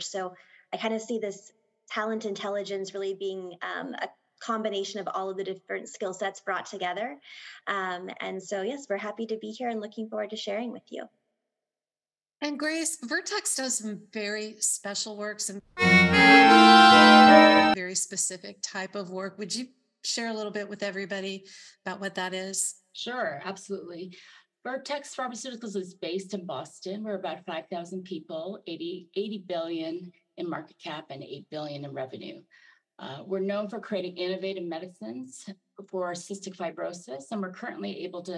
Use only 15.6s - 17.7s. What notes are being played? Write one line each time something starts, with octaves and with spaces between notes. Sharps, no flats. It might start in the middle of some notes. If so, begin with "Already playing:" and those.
F2 F#3 F#4 A#4
A3 C#4 G#4 A4 G5 E6
E4 F4
D#4 B4
D#4 A4 B4 D5 D#5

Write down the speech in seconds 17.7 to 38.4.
very specific type of work. Would you share a little bit with everybody about what that is? Sure, absolutely. Vertex Pharmaceuticals is based in Boston. We're about 5,000 people, 80, 80 billion in market cap and 8 billion in revenue. Uh, we're known for creating innovative medicines for cystic fibrosis, and we're currently able to